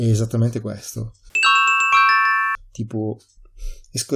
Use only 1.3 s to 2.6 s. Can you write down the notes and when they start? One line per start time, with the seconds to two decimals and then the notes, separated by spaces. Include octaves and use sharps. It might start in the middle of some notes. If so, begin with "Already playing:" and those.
1.35 E7
1.43 C#6 E6 G6 F7
1.55 E7
1.68 E7
1.80 E7
1.92 C#6 E6 G6 D7
2.09 A6
2.25 A6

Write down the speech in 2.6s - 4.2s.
Tipo, esco